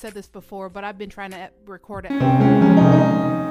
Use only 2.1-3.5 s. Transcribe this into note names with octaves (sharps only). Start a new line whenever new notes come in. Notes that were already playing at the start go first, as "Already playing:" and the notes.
Already playing: C#4
C3 C4
G#3 C#4
F3 C#4
C3 D#4
D#4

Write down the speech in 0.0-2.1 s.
said this before, but I've been trying to record an